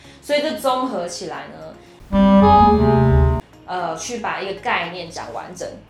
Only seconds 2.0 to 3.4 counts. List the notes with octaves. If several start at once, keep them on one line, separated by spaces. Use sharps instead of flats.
G3 C4
F2 G#4
D#2 A3
C3
D2